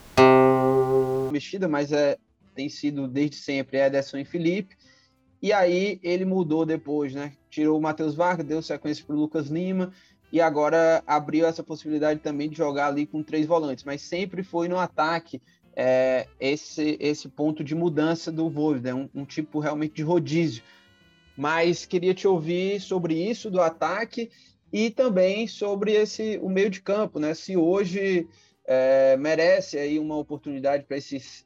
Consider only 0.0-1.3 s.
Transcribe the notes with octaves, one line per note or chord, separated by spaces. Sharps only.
C3